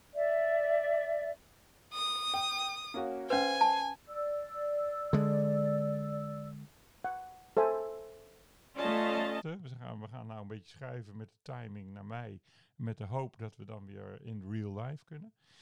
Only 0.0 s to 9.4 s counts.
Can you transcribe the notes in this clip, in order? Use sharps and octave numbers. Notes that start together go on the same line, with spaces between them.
D5 E5
D#6
G5
A#3 C#4 F#4
C#4 B4 C5 F5 G#5
A5
D5 E6
D3 G#3
F#5
A4 C5 E5 G#5
A3 C#4 F4 D5 D#5 A5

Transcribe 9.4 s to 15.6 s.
Hè? We, gaan, we gaan nou een beetje schuiven met de timing naar mei. Met de hoop dat we dan weer in real life kunnen.